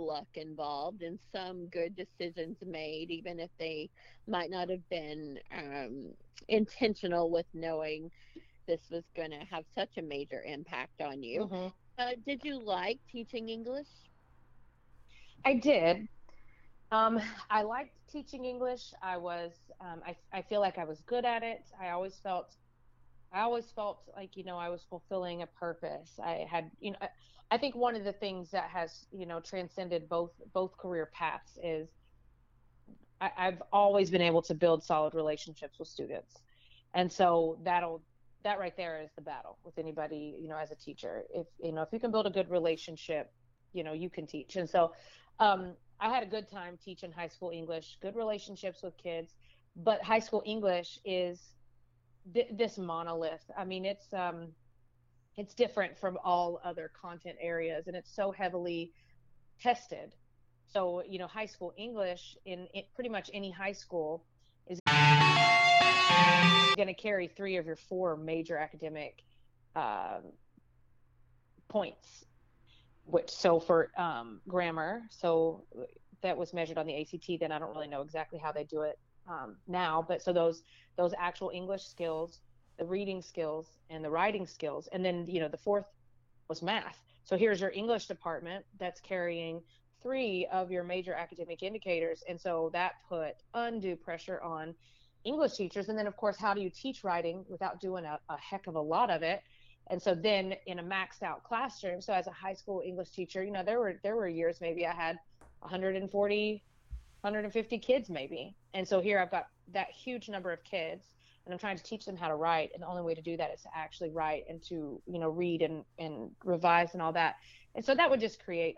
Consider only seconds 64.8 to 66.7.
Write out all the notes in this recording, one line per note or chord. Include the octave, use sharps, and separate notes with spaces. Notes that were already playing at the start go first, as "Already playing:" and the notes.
D3
F#4
F5
F#4
F3
G4